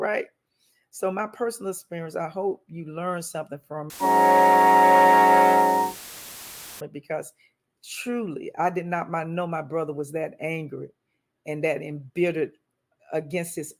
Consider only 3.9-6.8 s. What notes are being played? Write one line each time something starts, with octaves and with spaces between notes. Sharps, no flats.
G#2 F#3 C#4 A#5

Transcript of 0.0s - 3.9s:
right. So, my personal experience, I hope you learn something from